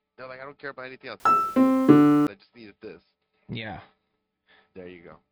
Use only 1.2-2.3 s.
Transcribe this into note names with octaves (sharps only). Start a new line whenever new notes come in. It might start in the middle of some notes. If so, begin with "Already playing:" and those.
E6
C4
D3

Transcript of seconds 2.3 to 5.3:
I just needed this." Yeah. There you go.